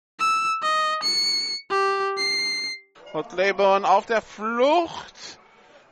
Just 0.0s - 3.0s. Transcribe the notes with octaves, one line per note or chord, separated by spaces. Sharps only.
E6
D#5
C#7
G4
C7